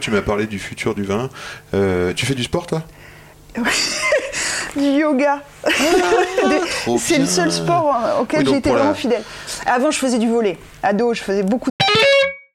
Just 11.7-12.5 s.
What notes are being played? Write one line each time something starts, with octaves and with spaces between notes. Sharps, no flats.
G5
G#4
A4
C#5